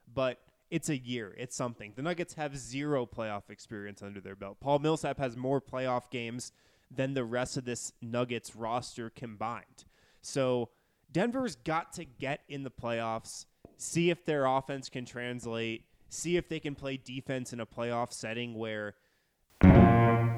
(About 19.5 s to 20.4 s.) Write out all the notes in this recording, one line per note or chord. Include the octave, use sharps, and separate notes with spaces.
F#2
C#3
A#2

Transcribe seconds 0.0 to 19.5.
but it's a year. It's something. The Nuggets have zero playoff experience under their belt. Paul Millsap has more playoff games than the rest of this Nuggets roster combined. So Denver's got to get in the playoffs, see if their offense can translate, see if they can play defense in a playoff setting where